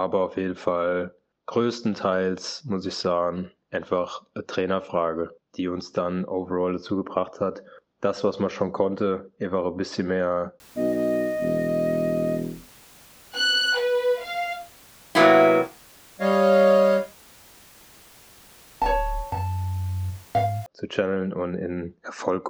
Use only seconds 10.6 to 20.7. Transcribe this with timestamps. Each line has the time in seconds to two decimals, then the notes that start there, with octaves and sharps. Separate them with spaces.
10.76 B1 D#5
10.94 D#5
11.40 E1
13.36 F#6
13.78 B4
14.20 F5
15.15 C3 F#3 A#3 B3 E4
16.20 G3 C#5 D#5 F5
18.82 D1 C#5 A5
19.32 F#2 A5
20.35 G#2 F5